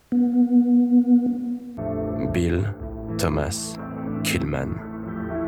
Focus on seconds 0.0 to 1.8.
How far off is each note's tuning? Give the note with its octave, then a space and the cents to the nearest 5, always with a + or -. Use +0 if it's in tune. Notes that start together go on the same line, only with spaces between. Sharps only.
B3 -25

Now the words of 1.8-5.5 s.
Bill Thomas Killman,